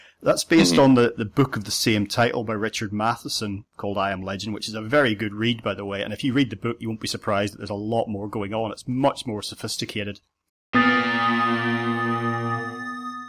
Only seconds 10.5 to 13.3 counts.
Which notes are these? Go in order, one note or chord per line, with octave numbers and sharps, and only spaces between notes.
A#2 B3 D#6 A6